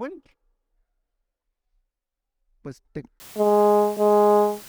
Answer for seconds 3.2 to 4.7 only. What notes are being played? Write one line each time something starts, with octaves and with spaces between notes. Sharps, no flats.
G#3
G#3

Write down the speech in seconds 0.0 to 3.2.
Bueno, pues te